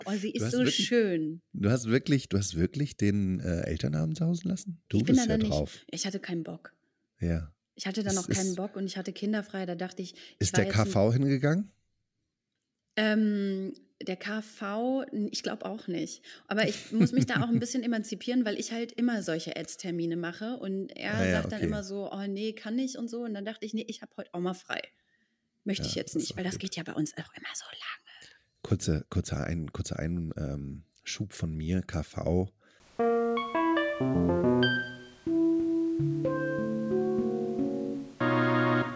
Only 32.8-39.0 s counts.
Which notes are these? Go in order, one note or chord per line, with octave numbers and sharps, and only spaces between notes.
A#3
C#6
E4
D5
C3
F2
F3
B2
G6
E4
E4
D3
C5
A3
F#4
A#3
C#4
B2 D#4 F4 C#5